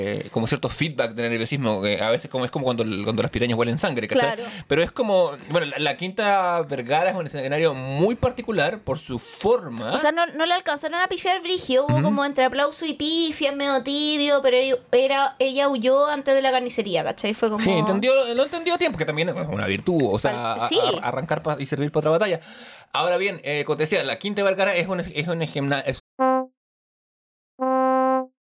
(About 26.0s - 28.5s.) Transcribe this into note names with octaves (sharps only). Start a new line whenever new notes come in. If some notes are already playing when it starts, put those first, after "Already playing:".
C4
C4